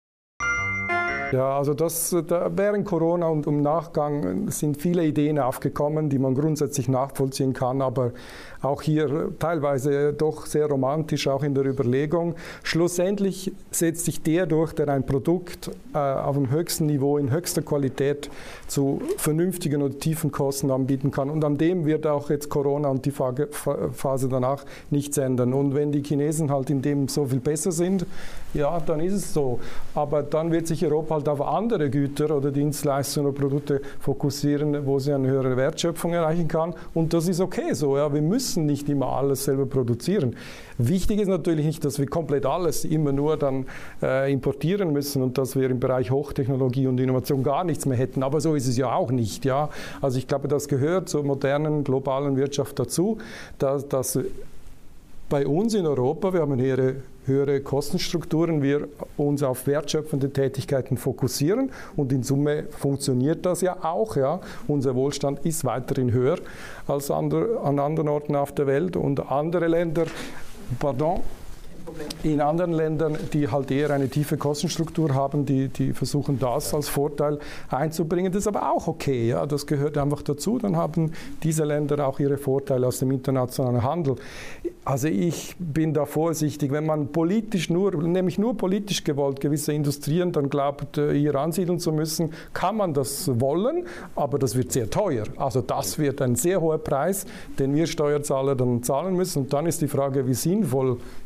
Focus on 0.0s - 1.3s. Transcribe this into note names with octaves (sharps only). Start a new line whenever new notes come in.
B1 D6 F6 C7
G2
G#3 F4
D#1 C#3 B6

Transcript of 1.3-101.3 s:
Ja. Also das, da, während Corona und im Nachgang sind viele Ideen aufgekommen, die man grundsätzlich nachvollziehen kann, aber auch hier teilweise doch sehr romantisch, auch in der Überlegung. Schlussendlich setzt sich der durch, der ein Produkt äh, auf dem höchsten Niveau, in höchster Qualität zu vernünftigen und tiefen Kosten anbieten kann. Und an dem wird auch jetzt Corona und die Phase danach nichts ändern. Und wenn die Chinesen halt in dem so viel besser sind, ja, dann ist es so. Aber dann wird sich Europa halt auf andere Güter oder Dienstleistungen oder Produkte fokussieren, wo sie eine höhere Wertschöpfung erreichen kann. Und das ist okay so. Ja. Wir müssen nicht immer alles selber produzieren. Wichtig ist natürlich nicht, dass wir komplett alles immer nur dann äh, importieren müssen und dass wir im Bereich Hochtechnologie und Innovation gar nichts mehr hätten. Aber so ist es ja auch nicht. Ja. Also ich glaube, das gehört zur modernen globalen Wirtschaft dazu, dass, dass bei uns in Europa, wir haben höhere, höhere Kostenstrukturen, wir uns auf wertschöpfende Tätigkeiten fokussieren und in Summe funktioniert das ja auch. Ja. Unser Wohlstand ist weiterhin höher als an anderen Orten auf der Welt und andere Länder, pardon, in anderen Ländern, die halt eher eine tiefe Kostenstruktur haben, die, die versuchen das als Vorteil einzubringen. Das ist aber auch okay, ja, das gehört einfach dazu. Dann haben diese Länder auch ihre Vorteile aus dem internationalen Handel. Also ich bin da vorsichtig, wenn man politisch nur, nämlich nur politisch gewollt, gewisse Industrien dann glaubt, äh, hier ansiedeln zu müssen, kann man das wollen, aber das wird sehr teuer. Also das wird ein sehr hoher Preis, den wir Steuerzahler dann zahlen müssen. Und dann ist die Frage, wie sinnvoll